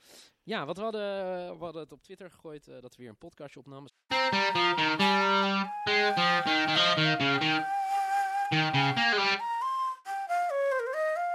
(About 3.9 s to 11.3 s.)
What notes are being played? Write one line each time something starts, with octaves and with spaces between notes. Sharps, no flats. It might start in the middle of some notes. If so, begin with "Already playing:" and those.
C4 A#5
G3
F3
D#3
G3 G#5
A#5
G5
G#5
G#3 G5
F3
D#3
D#3
F3 D#5
D#3
F5
C#3
G5
D#3
G#5
D#3 G5
C#3
A#3
G#3
G3
A#5
C6
G5
F5
C#5
C5
A#4
C5
D#5
F5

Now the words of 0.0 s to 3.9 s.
Ja, wat we hadden, we hadden het op Twitter gegooid eh, dat we weer een podcastje opnamen.